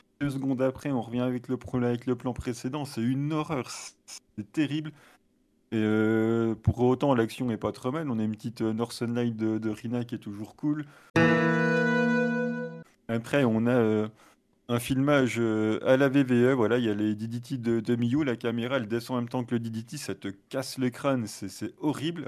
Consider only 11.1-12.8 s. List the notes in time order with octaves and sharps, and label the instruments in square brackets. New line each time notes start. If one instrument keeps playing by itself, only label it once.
[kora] E3 [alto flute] A#3 [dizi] B4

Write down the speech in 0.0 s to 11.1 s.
deux secondes après on revient avec le, le plan précédent, c'est une horreur, c'est terrible. Et euh, pour autant, l'action est pas trop mal. On a une petite euh, Northern de, Rina qui est toujours cool.